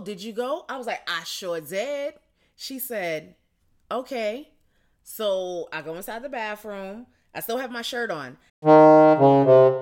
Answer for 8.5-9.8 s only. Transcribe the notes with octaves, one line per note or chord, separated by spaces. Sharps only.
D#3
C#3
C3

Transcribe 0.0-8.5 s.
Did you go? I was like, I sure did. She said, Okay. So I go inside the bathroom. I still have my shirt on.